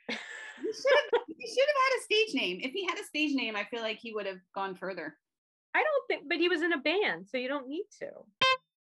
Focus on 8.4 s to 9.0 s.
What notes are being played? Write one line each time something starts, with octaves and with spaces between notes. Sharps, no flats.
C5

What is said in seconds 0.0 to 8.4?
He should have he should have had a stage name. If he had a stage name, I feel like he would have gone further. I don't think, but he was in a band, so you don't need to.